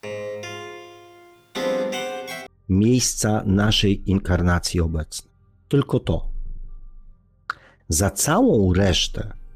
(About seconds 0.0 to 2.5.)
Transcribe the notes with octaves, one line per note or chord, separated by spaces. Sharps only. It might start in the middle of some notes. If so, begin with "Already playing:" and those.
G#2
F4
F3 G3 G#3 B3 C4 D4
G4 C5 F#5
E5 G5 C6 C#6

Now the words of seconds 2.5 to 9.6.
miejsca naszej inkarnacji obecnej. Tylko to. Za całą resztę